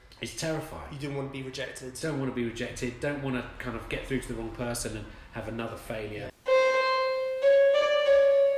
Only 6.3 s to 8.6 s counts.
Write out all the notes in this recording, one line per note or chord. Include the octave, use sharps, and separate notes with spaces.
C5
C#5
D5
C#5